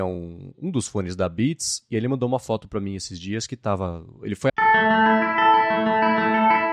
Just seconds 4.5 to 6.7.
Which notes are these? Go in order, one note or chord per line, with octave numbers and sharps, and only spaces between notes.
A4
A3
A3
E4
E4
A4
E4
A3
A3
E4
A3
A4
E4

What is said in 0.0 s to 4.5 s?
um, um dos fones da Beats e ele mandou uma foto para mim esses dias que tava. Ele foi